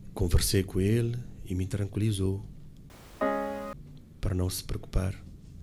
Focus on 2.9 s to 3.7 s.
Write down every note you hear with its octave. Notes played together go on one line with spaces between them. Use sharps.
G#3 C#4 G#4 D#5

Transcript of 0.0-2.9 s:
conversei com ele e me tranquilizou